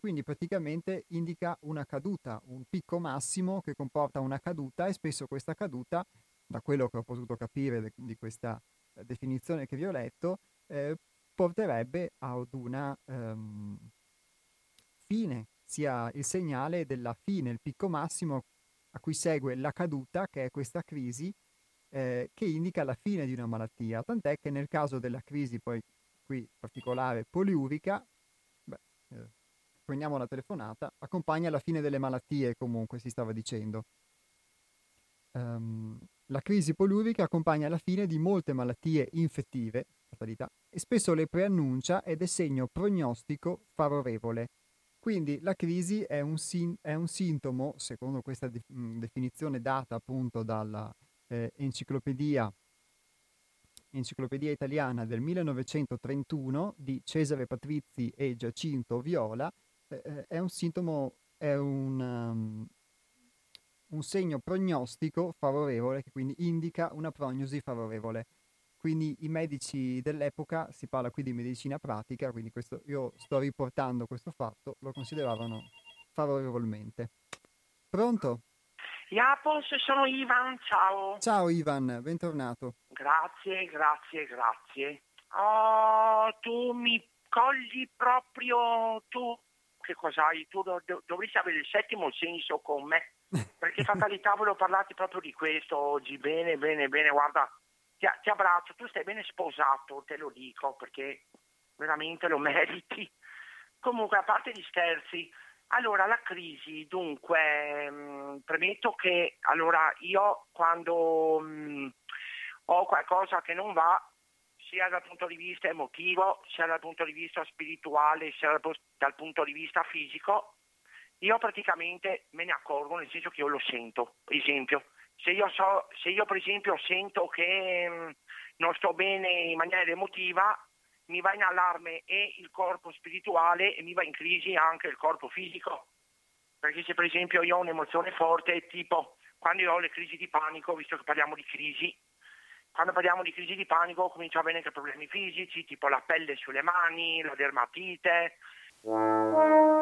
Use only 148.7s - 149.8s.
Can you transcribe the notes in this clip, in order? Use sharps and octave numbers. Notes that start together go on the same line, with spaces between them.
A2
D#4